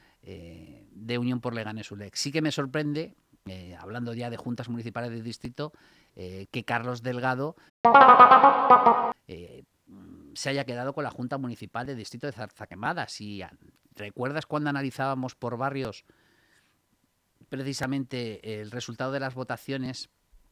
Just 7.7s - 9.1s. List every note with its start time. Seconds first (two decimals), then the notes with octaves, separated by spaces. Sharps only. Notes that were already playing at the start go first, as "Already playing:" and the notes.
7.85 A#3
7.94 C#4
8.01 C4
8.08 B3
8.19 B3
8.31 C4
8.43 C#4
8.70 B3
8.86 A#3